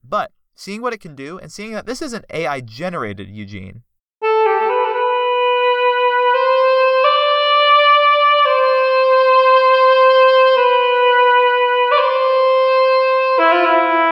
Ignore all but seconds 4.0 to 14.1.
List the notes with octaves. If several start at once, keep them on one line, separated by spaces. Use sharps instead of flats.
A4
G4
A4
B4
A4
B4
C5
D5
C5
B4
D5
C5
E4
F4
E4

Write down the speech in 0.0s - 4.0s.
But seeing what it can do and seeing that this isn't AI generated Eugene,